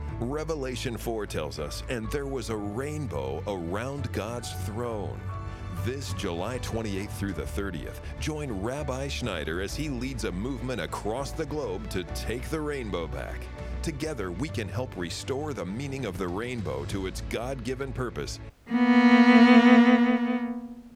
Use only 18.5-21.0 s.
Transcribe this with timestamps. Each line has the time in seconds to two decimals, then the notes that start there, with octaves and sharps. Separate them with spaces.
18.70 A#3 B3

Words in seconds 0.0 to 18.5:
Revelation 4 tells us, and there was a rainbow around God's throne. This July 28th through the 30th, join Rabbi Schneider as he leads a movement across the globe to take the rainbow back. Together, we can help restore the meaning of the rainbow to its God given purpose